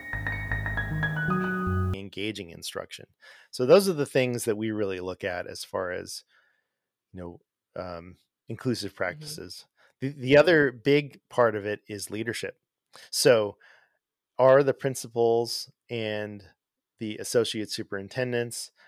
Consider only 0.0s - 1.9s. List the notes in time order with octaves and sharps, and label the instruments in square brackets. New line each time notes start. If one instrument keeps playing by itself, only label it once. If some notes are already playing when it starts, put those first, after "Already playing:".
Already playing: [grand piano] A#6 C#7
[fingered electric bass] G#1 [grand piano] A#6
[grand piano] A#6
C#7
[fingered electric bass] G#1 [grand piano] A#6
[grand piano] A#6
G#6
[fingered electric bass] D#3
[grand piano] G#6
F#6
[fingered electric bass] F#3 [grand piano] D#6
[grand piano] F#6
[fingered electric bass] F#2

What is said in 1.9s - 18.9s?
engaging instruction so those are the things that we really look at as far as you know um, inclusive mm-hmm. practices mm-hmm. the, the other big part of it is leadership so are the principals and the associate superintendents